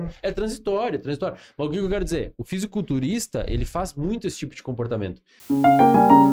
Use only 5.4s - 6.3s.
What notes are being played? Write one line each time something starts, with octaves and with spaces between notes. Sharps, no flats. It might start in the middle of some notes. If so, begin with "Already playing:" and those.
C#3
C#3 F5
A#3 G5
G3 G#5
C#3 A#5